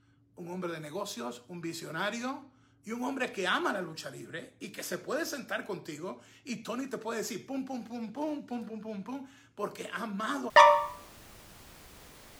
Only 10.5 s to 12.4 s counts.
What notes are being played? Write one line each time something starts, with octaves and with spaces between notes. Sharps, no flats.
D5 A#5 B5 C#6 D6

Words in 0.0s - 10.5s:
un hombre de negocios, un visionario y un hombre que ama la lucha libre y que se puede sentar contigo y Tony te puede decir pum, pum, pum, pum, pum, pum, pum, pum, porque ha amado,